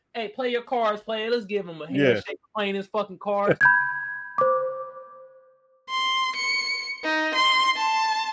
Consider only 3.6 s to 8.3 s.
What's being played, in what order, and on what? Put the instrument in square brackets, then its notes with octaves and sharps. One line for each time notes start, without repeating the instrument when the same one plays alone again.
[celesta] B5 G6 G#6
C5 D6
[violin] C6
C#7
D#4
C6
A5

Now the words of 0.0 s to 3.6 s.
Hey, play your cards, play. Let's give him a Yeah. handshake for playing his fucking cards.